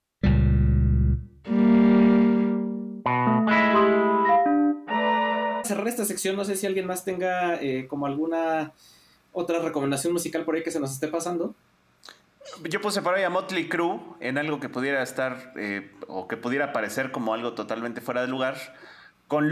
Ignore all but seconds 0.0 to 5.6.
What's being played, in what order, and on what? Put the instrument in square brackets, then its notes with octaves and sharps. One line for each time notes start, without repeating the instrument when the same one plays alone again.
[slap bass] C#2 A#2 G3
[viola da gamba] G3 A#3
[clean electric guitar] B2
[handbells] A3
[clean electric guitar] G#3 E4
[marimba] G4 C6 D#6
F5 A#6
[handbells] D4
[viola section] A3 B4 D5 A#5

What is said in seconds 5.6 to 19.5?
cerrar esta sección, no sé si alguien más tenga eh, como alguna otra recomendación musical por ahí que se nos esté pasando. Yo puse por ahí a Motley Crue en algo que pudiera estar eh, o que pudiera parecer como algo totalmente fuera de lugar, con